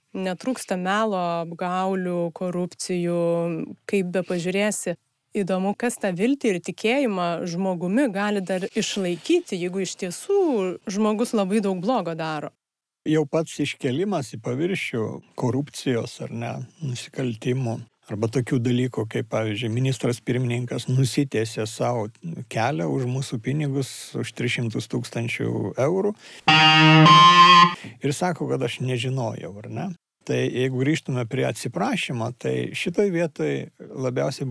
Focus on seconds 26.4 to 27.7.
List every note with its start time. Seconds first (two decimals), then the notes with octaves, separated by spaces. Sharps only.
26.48 D#3
27.06 F3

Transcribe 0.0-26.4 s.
Netrūksta melo, apgaulių, korupcijų, kaip be pažiūrėsi. Įdomu, kas tą viltį ir tikėjimą žmogumi gali dar išlaikyti, jeigu iš tiesų žmogus labai daug blogo daro. Jau pats iškelimas į paviršių korupcijos ar ne nusikaltimų arba tokių dalykų, kaip pavyzdžiui, ministras pirmininkas nusitėsė savo kelią už mūsų pinigus, už 300 tūkstančių eurų